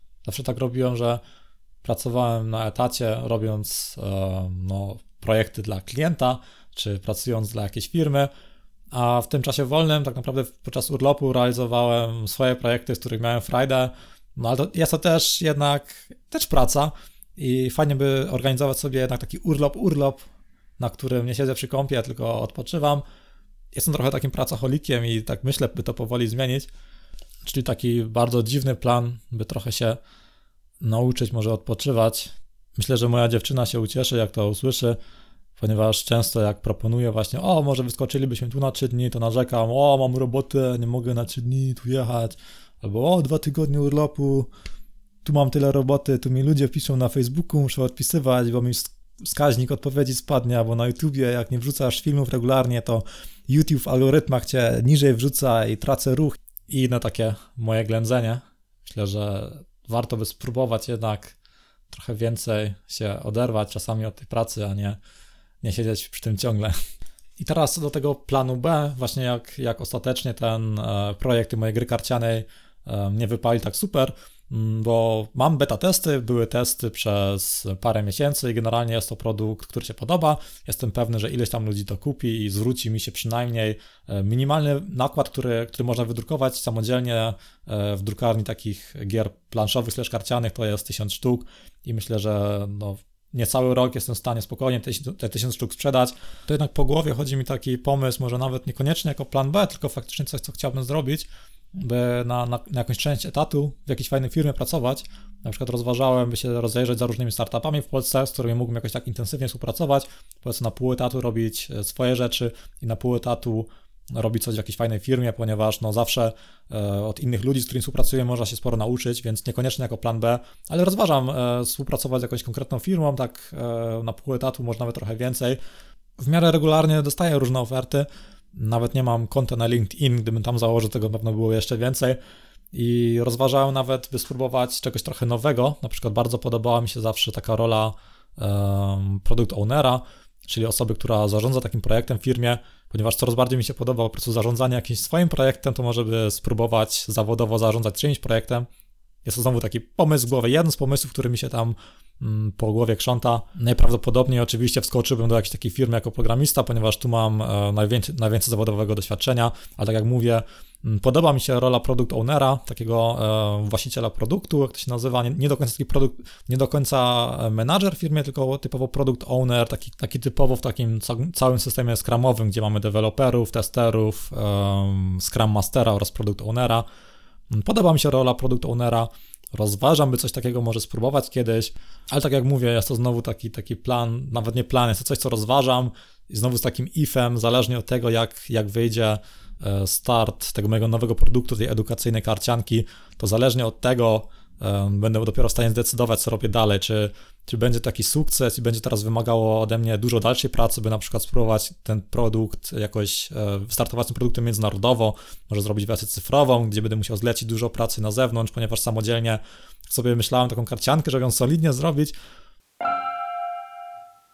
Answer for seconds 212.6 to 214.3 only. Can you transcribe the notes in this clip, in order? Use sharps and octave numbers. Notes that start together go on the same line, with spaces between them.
F5 G5 E6